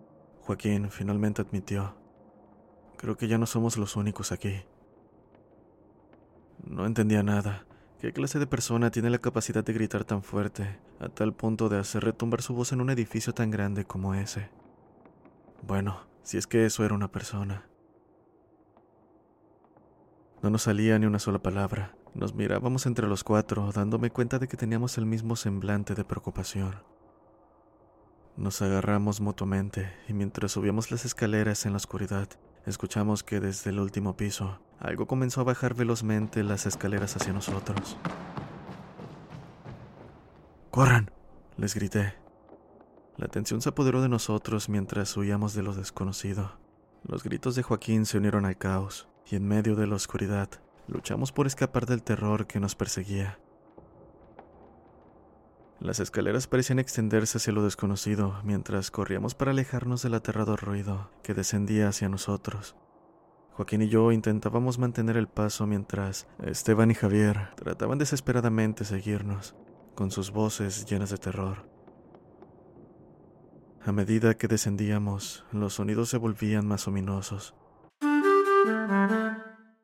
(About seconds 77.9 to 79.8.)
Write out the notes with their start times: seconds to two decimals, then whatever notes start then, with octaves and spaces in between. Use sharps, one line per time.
78.02 D4
78.23 G4
78.45 G4
78.66 A3
78.88 G3
79.08 A3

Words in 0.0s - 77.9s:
Joaquín finalmente admitió, creo que ya no somos los únicos aquí. No entendía nada, ¿Qué clase de persona tiene la capacidad de gritar tan fuerte, a tal punto de hacer retumbar su voz en un edificio tan grande como ese? Bueno, si es que eso era una persona. No nos salía ni una sola palabra. Nos mirábamos entre los cuatro, dándome cuenta de que teníamos el mismo semblante de preocupación. Nos agarramos mutuamente y mientras subíamos las escaleras en la oscuridad, escuchamos que desde el último piso algo comenzó a bajar velozmente las escaleras hacia nosotros. ¡Corran! les grité. La tensión se apoderó de nosotros mientras huíamos de lo desconocido. Los gritos de Joaquín se unieron al caos, y en medio de la oscuridad, luchamos por escapar del terror que nos perseguía. Las escaleras parecían extenderse hacia lo desconocido mientras corríamos para alejarnos del aterrador ruido que descendía hacia nosotros. Joaquín y yo intentábamos mantener el paso mientras Esteban y Javier trataban desesperadamente seguirnos, con sus voces llenas de terror. A medida que descendíamos, los sonidos se volvían más ominosos.